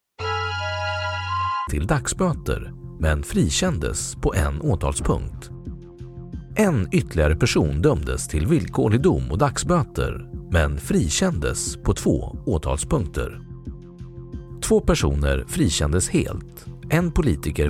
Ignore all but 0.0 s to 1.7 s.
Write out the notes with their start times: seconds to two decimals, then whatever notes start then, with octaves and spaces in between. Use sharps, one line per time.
0.20 F#2 A4 G#5 B5 F6
0.59 D#5
1.28 C6